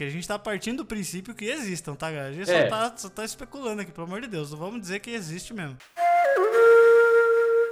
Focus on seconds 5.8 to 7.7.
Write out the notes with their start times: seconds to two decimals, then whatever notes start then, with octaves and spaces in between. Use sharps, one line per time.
5.98 F5
6.25 C#5
6.37 F#4
6.44 A4
6.52 A#4